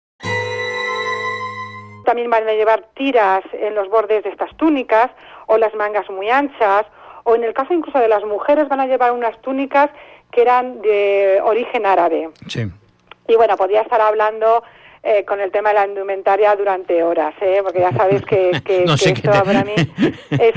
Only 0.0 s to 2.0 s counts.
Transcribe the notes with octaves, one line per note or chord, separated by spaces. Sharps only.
G#2 C3 A4 B4 A#5 C6 B6